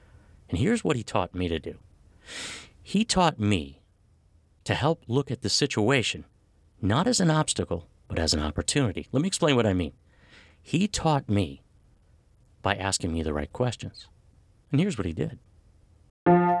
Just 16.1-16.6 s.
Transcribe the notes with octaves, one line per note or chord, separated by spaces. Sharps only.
F3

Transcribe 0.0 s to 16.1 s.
And here's what he taught me to do he taught me to help look at the situation not as an obstacle, but as an opportunity. Let me explain what I mean. He taught me by asking me the right questions. And here's what he did.